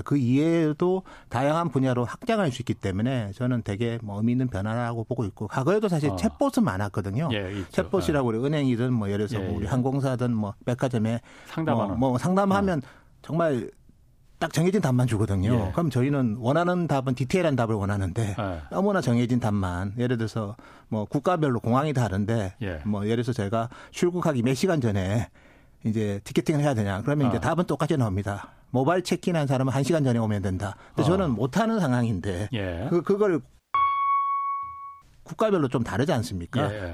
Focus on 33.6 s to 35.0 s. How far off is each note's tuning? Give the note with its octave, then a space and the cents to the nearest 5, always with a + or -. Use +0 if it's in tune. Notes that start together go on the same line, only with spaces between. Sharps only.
C#6 +5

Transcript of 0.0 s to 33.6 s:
그 이외에도 다양한 분야로 확장할 수 있기 때문에 저는 되게 뭐 의미 있는 변화라고 보고 있고 과거에도 사실 어. 챗봇은 많았거든요. 예, 챗봇이라고 우리 은행이든 뭐 예를 들어서 예, 뭐 우리 예. 항공사든 뭐 백화점에 상담하는 뭐, 뭐 상담하면 어. 정말 딱 정해진 답만 주거든요. 예. 그럼 저희는 원하는 답은 디테일한 답을 원하는데 예. 너무나 정해진 답만 예를 들어서 뭐 국가별로 공항이 다른데 예. 뭐 예를 들어서 제가 출국하기 몇 시간 전에 이제 티켓팅을 해야 되냐. 그러면 아. 이제 답은 똑같이 나옵니다. 모바일 체크인한 사람은 한 시간 전에 오면 된다. 근데 어. 저는 못하는 상황인데 예. 그 그걸